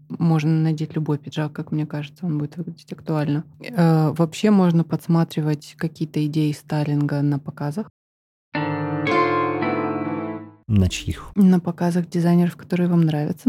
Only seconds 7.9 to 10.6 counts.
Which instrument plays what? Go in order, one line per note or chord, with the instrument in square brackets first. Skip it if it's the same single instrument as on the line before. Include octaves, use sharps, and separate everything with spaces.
[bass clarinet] G#2 [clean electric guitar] D3 D#3 D4
[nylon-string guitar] D3 F4 [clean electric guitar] C#5 [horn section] C6
[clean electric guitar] A3 E4 [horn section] B3 C4
[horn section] E3